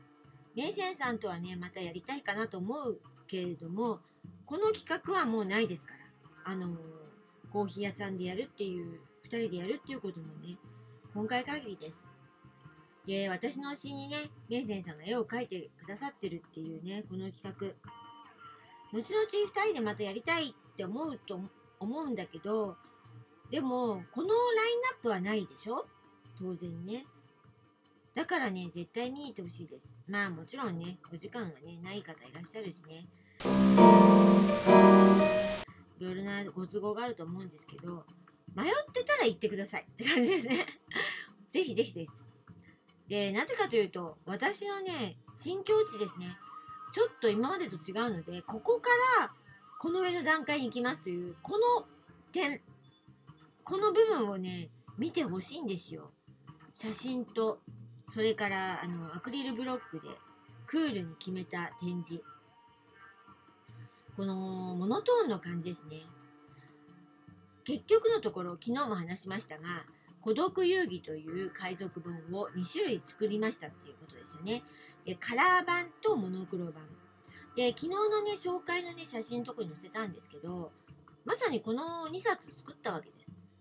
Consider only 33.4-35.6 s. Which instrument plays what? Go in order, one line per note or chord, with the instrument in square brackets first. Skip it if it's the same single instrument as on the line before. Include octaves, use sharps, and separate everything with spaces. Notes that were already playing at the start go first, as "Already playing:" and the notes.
[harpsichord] C2
F3 G3 A3 A#3 D#4
D5
F#3 G3 A#3 E4 G4 D#5
D#5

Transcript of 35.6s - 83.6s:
いろいろなご都合があると思うんですけど、迷ってたら行ってくださいって感じですね。ぜひぜひです。で、なぜかというと、私のね、新境地ですね、ちょっと今までと違うので、ここからこの上の段階に行きますという、この点、この部分をね、見てほしいんですよ。写真と、それから、あの、アクリルブロックでクールに決めた展示。このモノトーンの感じですね。結局のところ、昨日も話しましたが、孤独遊戯という海賊本を2種類作りましたっていうことですよね。でカラー版とモノクロ版。で、昨日のね、紹介のね、写真のとこに載せたんですけど、まさにこの2冊作ったわけです。